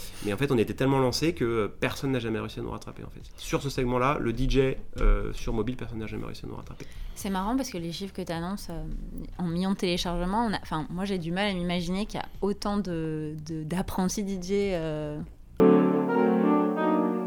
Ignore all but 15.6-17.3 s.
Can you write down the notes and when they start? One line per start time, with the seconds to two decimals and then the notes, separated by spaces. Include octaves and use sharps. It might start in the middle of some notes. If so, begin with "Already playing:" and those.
Already playing: D3 F#3 A3 C4
16.09 F#3 A3 C4 A#4
16.43 D4
16.76 F#3 A#3 D4 D#4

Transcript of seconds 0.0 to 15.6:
Mais en fait, on était tellement lancé que personne n'a jamais réussi à nous rattraper. En fait. Sur ce segment-là, le DJ euh, sur mobile, personne n'a jamais réussi à nous rattraper. C'est marrant parce que les chiffres que tu annonces en millions de téléchargements, on a- enfin, moi j'ai du mal à m'imaginer qu'il y a autant de- de- d'apprentis DJ. euh,